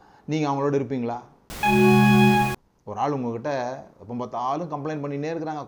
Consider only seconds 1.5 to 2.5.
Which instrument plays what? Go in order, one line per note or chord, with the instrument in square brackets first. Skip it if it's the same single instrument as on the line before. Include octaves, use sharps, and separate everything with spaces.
[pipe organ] C3 G#3 [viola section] F#4 [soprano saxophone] G#5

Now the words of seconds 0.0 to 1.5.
நீங்கள் அவங்களோட இருப்பீங்களா?